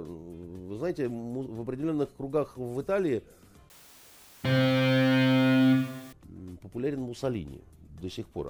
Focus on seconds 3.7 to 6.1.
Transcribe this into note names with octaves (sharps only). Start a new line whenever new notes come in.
C3 C4